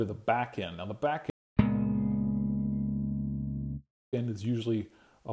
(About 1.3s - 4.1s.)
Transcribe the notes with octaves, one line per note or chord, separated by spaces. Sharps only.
C#2 A#2 G#3 B3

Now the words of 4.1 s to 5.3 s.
end is usually a